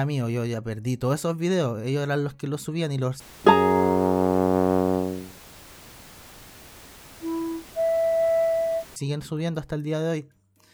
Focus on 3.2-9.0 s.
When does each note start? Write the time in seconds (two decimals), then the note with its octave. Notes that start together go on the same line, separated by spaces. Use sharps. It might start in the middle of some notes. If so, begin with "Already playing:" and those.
3.46 F#2 G#4 A#5
7.22 E4
7.76 E5